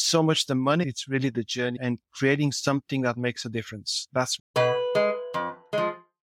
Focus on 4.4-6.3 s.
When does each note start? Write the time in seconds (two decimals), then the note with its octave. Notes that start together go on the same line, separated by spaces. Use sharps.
4.56 B2 B4
4.95 G#3
5.34 F2
5.73 F3 G#3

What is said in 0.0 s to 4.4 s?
so much the money. It's really the journey and creating something that makes a difference. That's